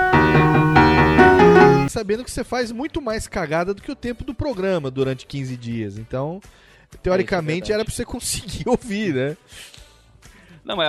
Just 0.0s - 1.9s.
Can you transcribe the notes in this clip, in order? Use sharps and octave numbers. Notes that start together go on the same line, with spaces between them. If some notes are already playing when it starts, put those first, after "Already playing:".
Already playing: F#4
D#2
D#3
D#3
D#2
D#2
F#2 F#4
F3 G#4
F#4
C#3 G#4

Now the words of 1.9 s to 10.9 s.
sabendo que você faz muito mais cagada do que o tempo do programa durante 15 dias. Então, teoricamente, É, é era pra você conseguir ouvir, né? Não, mas